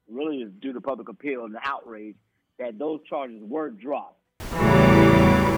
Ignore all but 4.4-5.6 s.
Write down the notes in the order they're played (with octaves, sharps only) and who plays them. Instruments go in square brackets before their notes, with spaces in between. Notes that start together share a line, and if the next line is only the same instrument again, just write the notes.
[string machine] E2 G3 D6 [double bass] A2 C#3 [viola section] E3 F#3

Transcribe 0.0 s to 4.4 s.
Really, is due to public appeal and the outrage that those charges were dropped.